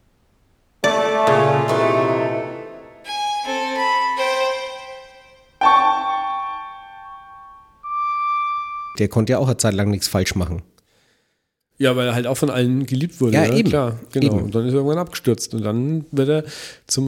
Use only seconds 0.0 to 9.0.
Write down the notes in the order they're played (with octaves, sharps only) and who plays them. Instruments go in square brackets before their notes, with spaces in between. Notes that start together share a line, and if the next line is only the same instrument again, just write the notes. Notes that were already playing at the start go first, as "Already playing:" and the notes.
[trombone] A3 [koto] D5
[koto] A#2 [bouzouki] C#3 C#4 F4
[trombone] C3 [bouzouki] E3 A3 D#4
[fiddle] G#5
C4 A4
B5
C5 G5
[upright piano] G5 A5 C#6
[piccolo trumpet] D6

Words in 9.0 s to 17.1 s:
der konnte ja auch eine Zeit lang nichts falsch machen. Ja, weil er halt auch von allen geliebt wurde. Ja, Ja, eben. Klar, genau. Eben. Und dann ist er irgendwann abgestürzt. Und dann wird er zum